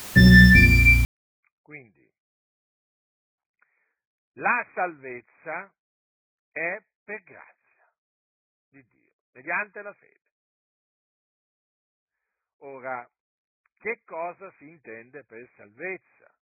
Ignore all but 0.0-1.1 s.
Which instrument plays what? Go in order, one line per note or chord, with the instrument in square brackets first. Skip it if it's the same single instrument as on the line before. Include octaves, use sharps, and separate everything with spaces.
[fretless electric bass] C2 B2 F#3 [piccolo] A6
[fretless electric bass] A#1 F2 [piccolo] D7